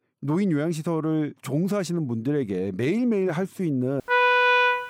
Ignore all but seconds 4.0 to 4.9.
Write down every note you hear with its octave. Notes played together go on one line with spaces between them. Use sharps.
B4